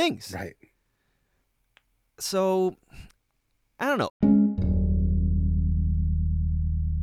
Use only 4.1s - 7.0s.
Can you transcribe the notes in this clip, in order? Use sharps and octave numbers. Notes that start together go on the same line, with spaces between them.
G#3 C#4
D#1 F#2